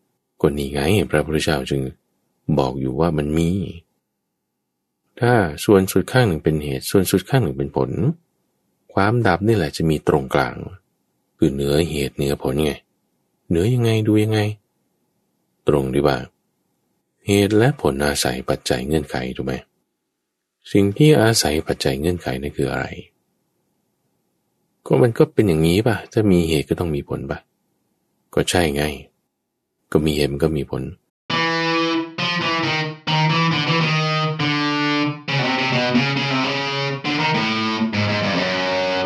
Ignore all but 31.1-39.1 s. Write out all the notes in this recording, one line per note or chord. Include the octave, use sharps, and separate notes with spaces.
E3
F3
E3
D#3
D#3
E3
D3
E3
D#3
D3
C#3
B2
C3
C3
B2
C#3
C#3
C3
C#3
D3
D#3
A2
G#2
G#2
G2
F2
F#2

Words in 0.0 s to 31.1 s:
ก็นี่ไงพระพุทธเจ้าจึงบอกอยู่ว่ามันมีถ้าส่วนสุดข้างหนึ่งเป็นเหตุ ส่วนสุดข้างหนึ่งเป็นผลความดับนี่แหละจะมีตรงกลางคือเหนือเหตุเหนือผลไงเหนือยังไงดูยังไงตรงดีว่าเหตุและผลอาศัยปัจจัยเงื่อนไขถูกไหมสิ่งที่อาศัยปัจจัยเงื่อนไขนั่นคืออะไรก็มันก็เป็นอย่างนี้ป่ะ ถ้ามีเหตุก็ต้องมีผลป่ะก็ใช่ไงก็มีเหตุมันก็มีผล